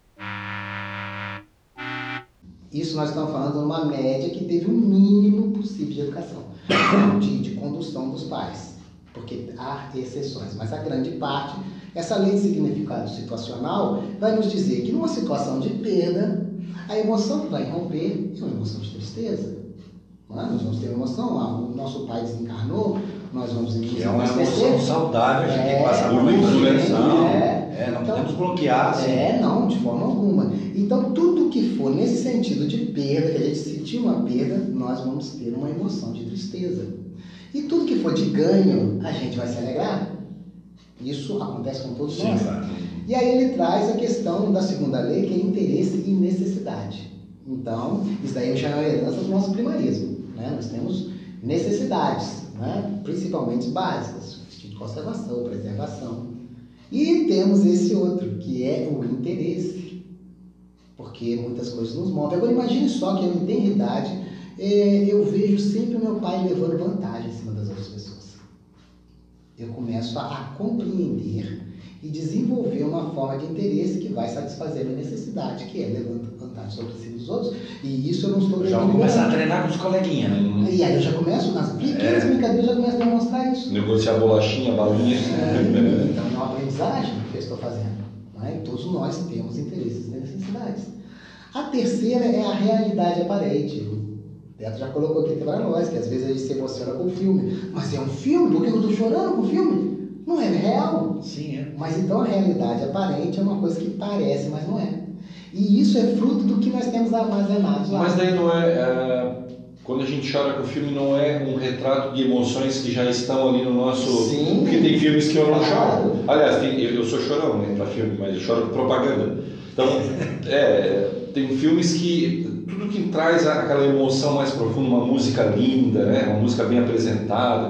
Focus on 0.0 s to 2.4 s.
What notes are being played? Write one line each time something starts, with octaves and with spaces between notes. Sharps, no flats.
G#2 G3
B2 C4 D4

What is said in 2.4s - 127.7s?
Isso nós estamos falando de uma média que teve o mínimo possível de educação, de, de condução dos pais, porque há exceções, mas a grande parte, essa lei de significado situacional vai nos dizer que numa situação de perda, a emoção que vai romper é uma emoção de tristeza. É? Nós vamos ter uma emoção, ah, o nosso pai desencarnou, nós vamos Que é uma emoção saudável, a gente tem que É, passar por o muita luto, né? É. É, não Então- podemos bloquear. assim. É, não, de forma alguma. Então, tudo que for nesse sentido de perda, que a gente sentir uma perda, nós vamos ter uma emoção de tristeza. E tudo que for de ganho, a gente vai se alegrar. Isso acontece com todos Sim, nós. claro. E aí ele traz a questão da segunda lei, que é interesse e necessidade. Então, isso daí já é uma herança do nosso primarismo. Né? Nós temos necessidades, né? principalmente básicas, de conservação, preservação. E temos esse outro, que é o interesse. Porque muitas coisas nos movem. Agora imagine só que eu em tenra idade, eh, eu vejo sempre meu pai levando vantagem em cima das outras pessoas. Eu começo a, a compreender e desenvolver uma forma de interesse que vai satisfazer a minha necessidade, que é levando vantagem sobre cima dos outros. E isso eu não estou Já vou começar a treinar com os coleguinhas, né? E aí eu já começo, nas pequenas É. brincadeiras, eu já começo a demonstrar isso. Negociar bolachinha, balinha. É, então é uma aprendizagem que eu estou fazendo. é? E todos nós temos interesses e necessidades. A terceira é a realidade aparente. O Teto já colocou aqui para nós, que às vezes a gente se emociona com o filme. Mas é um filme? Por que eu estou chorando com o filme? Não é real. Sim, é. Mas então a realidade aparente é uma coisa que parece, mas não é. E isso é fruto do que nós temos armazenado lá. Mas daí não é, é, Quando a gente chora com o filme, não é um retrato de emoções que já estão ali no nosso. Sim. Porque tem filmes que eu não choro. Aliás, tem- eu, eu sou chorão né, pra filme, mas eu choro com propaganda. Então, é, tem filmes que. Tudo que traz aquela emoção mais profunda, uma música linda, né, uma música bem apresentada,